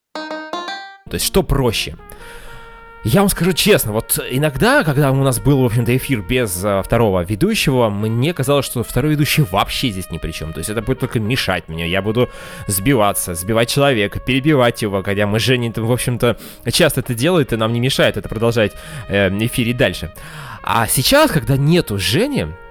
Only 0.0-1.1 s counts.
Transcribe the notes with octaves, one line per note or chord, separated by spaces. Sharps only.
D#4
D#4
F4
G4